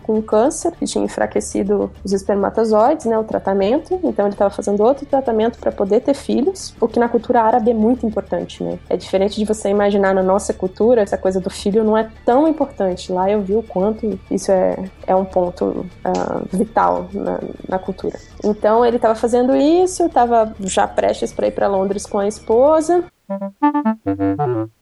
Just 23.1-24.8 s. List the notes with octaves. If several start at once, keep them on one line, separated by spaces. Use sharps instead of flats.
G3
G3
D4
D4
A3
G2
G2
D3
B2
A2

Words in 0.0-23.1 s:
com um câncer e tinha enfraquecido os espermatozoides, né, o tratamento. Então ele estava fazendo outro tratamento para poder ter filhos, o que na cultura árabe é muito importante, né? É diferente de você imaginar na nossa cultura, essa coisa do filho não é tão importante. Lá eu vi o quanto isso é, é um ponto uh, vital na, na, cultura. Então ele estava fazendo isso, estava já prestes para ir para Londres com a esposa,